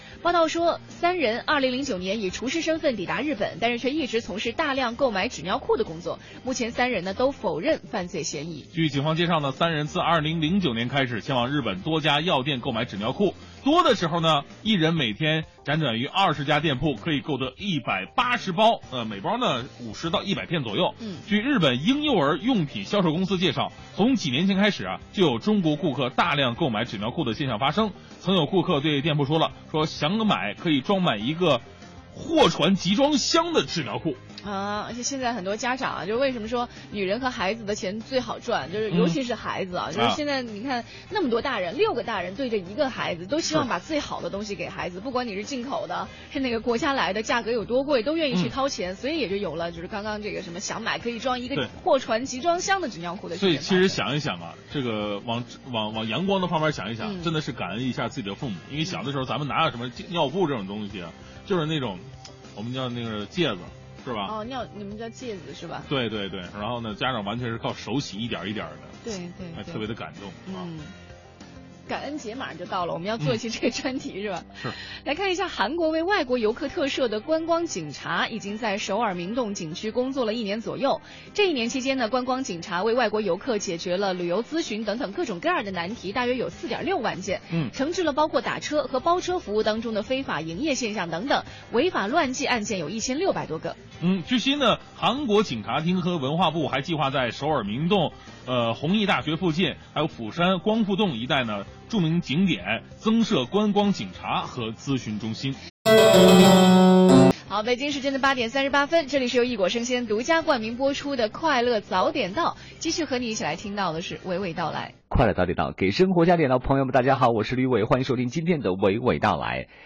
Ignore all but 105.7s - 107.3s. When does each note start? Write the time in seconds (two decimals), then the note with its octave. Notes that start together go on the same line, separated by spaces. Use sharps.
105.86 A3
105.98 G3
106.13 F#3
106.28 G3
106.39 G3
106.44 F#3
107.09 C3